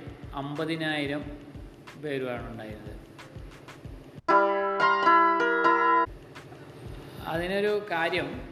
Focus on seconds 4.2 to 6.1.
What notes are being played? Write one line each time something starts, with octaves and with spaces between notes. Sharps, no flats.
G3 E4
F5 A#5 C6
E4 B5
A#4
E4 A#5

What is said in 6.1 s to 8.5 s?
അതിനൊരു കാര്യം